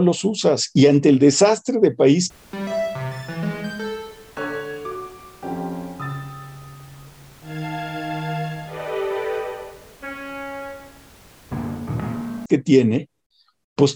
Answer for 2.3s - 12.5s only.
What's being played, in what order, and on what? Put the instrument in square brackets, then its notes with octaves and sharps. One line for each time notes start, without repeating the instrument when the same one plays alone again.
[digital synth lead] G3
E5
C3
A6
E3
G#3
G6
A4
[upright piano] D3 C#5 [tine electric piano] G#6
[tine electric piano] F#4 [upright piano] D6
[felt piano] F2 C#4 F4 [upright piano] G4
[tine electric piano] C#3 [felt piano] D#6 E6 A6
[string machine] D#3 F5 A5 G#6
G4 A4 B4 D5 D#5
[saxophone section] C#4
[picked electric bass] G1 F#2 D3 A#3
D2 G2 A#2 D#3
G#3 A#3